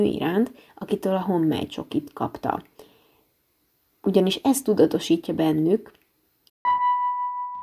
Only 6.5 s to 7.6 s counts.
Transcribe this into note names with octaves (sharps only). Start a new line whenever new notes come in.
B5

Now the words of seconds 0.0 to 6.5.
iránt, akitől a homemade csokit kapta. Ugyanis ez tudatosítja bennük